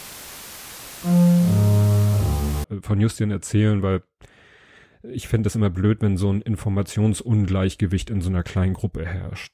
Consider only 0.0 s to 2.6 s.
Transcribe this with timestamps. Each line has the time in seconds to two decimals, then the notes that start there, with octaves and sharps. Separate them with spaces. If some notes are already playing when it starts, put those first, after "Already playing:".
1.03 F3
1.37 G#2
2.17 D2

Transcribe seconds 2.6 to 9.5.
von Justin erzählen, weil ich finde es immer blöd, wenn so ein Informationsungleichgewicht in so einer kleinen Gruppe herrscht.